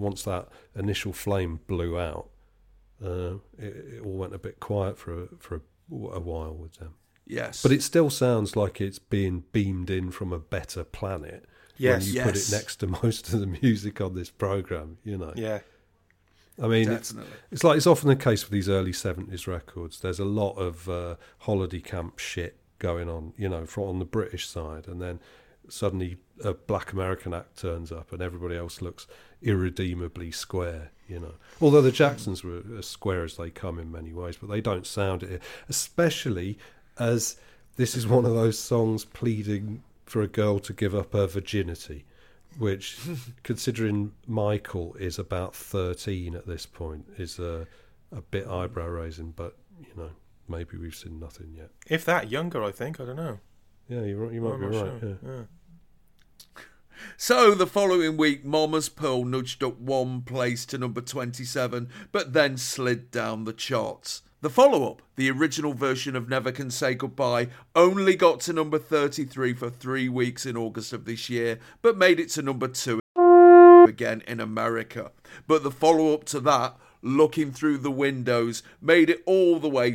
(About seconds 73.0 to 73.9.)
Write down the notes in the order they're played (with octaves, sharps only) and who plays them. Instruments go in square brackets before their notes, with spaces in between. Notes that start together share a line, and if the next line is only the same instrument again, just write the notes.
[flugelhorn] F4